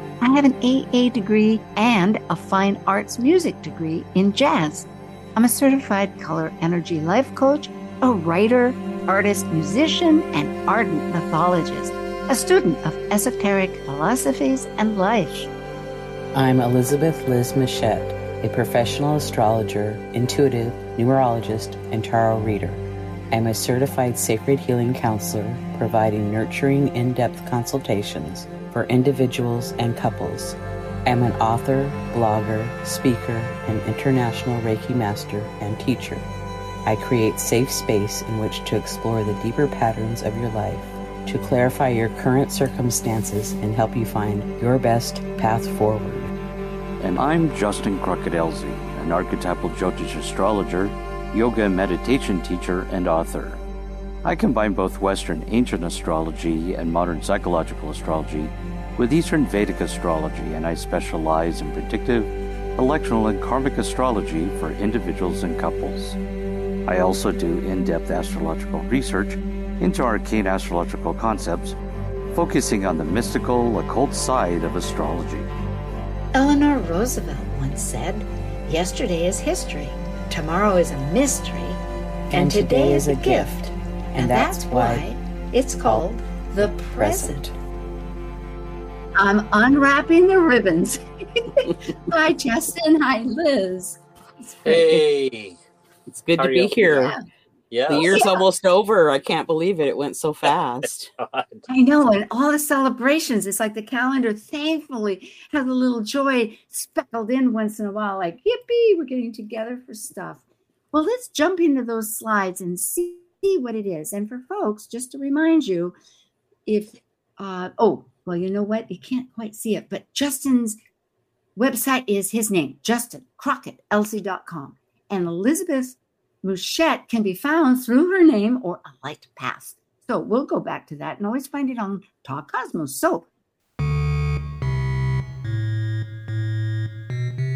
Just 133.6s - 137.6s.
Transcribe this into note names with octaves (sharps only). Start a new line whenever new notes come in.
D2 D3
C2 C3
A2
A2
B2
C3